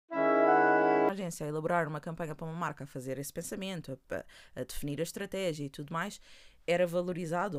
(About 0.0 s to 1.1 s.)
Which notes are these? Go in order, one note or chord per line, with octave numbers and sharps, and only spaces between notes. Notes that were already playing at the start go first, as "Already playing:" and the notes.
D#3 G#3 C#4 E4 E5
F#5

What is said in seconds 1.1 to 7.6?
agência a elaborar uma campanha para uma marca, a fazer esse pensamento, a, a definir a estratégia e tudo mais, era valorizado